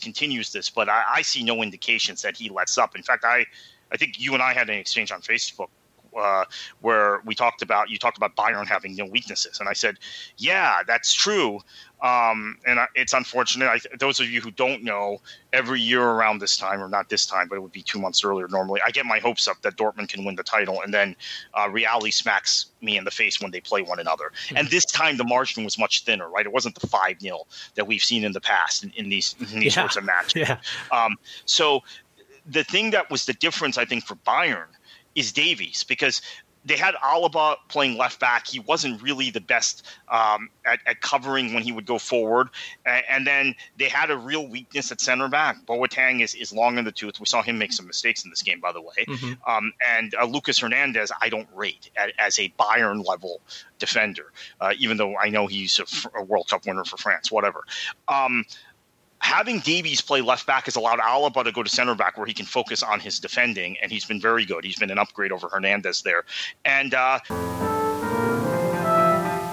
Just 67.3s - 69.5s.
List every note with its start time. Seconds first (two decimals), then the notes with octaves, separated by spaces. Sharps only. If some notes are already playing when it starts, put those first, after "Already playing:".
Already playing: F2 A2
67.61 G2 A4
68.02 A2 A#4
68.12 A#2
68.23 C3
68.32 D3
68.43 E3 C5
68.52 F3
68.63 G3
68.73 F3
68.84 F3 E5
68.97 F3
69.11 G3
69.25 F3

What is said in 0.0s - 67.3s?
continues this, but I, I, see no indications that he lets up. In fact, I I think you and I had an exchange on Facebook uh, where we talked about you talked about Bayern having no weaknesses, and I said, yeah, that's true. Um, and it's unfortunate. I, those of you who don't know, every year around this time, or not this time, but it would be two months earlier normally, I get my hopes up that Dortmund can win the title, and then uh, reality smacks me in the face when they play one another. Mm-hmm. And this time, the margin was much thinner, right? It wasn't the 5 0 that we've seen in the past in, in these, in these yeah. sorts of matches. Yeah. Um, so the thing that was the difference, I think, for Bayern is Davies because they had Alaba playing left back. He wasn't really the best um, at, at, covering when he would go forward. And, and, then they had a real weakness at center back. Boateng is, is long in the tooth. We saw him make some mistakes in this game, by the way. Mm-hmm. Um, and uh, Lucas Hernandez, I don't rate at, as a Bayern level defender, uh, even though I know he's a, a, World Cup winner for France, whatever. Um, having Davies play left back has allowed Alaba to go to center back where he can focus on his defending, and he's been very good. He's been an upgrade over Hernandez there. And uh,